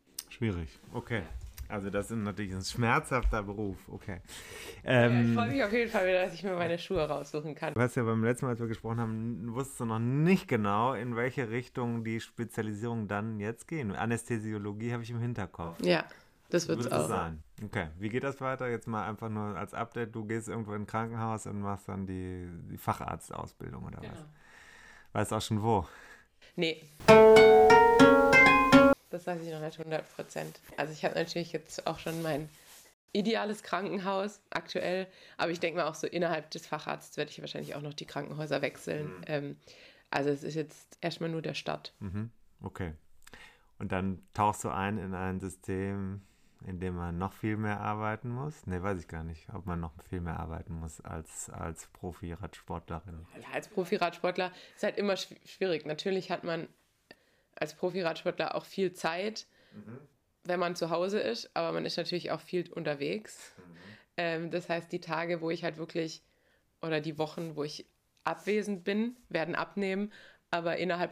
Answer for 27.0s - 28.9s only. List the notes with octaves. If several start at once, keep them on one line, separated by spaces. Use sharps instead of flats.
A3
F#5
A#4
C#4
C5
G#5
C#4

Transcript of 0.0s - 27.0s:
Schwierig. Okay. Also das ist natürlich ein schmerzhafter Beruf. Okay. ich Ähm, freue mich auf jeden Fall wieder, dass ich mir meine Schuhe raussuchen kann. Du hast ja beim letzten Mal, als wir gesprochen haben, wusstest du noch nicht genau, in welche Richtung die Spezialisierung dann jetzt gehen. Anästhesiologie habe ich im Hinterkopf. Ja, das wird es Wird es auch. sein. Okay, wie geht das weiter? Jetzt mal einfach nur als Update. Du gehst irgendwo in ein Krankenhaus und machst dann die, die Facharztausbildung oder Genau. was? Weißt auch schon wo? Nee,